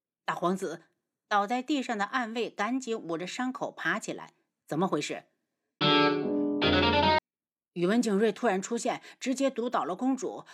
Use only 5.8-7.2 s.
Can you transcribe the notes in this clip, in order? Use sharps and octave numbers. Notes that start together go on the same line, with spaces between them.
D3 D#3 F#3 D4 G#4
G#3 B3 D4
F2 D3 D#3 F3 G#3
F#3
A#3
D4
F#3 D#4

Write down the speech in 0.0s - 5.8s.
大皇子倒在地上的暗卫赶紧捂着伤口爬起来，怎么回事？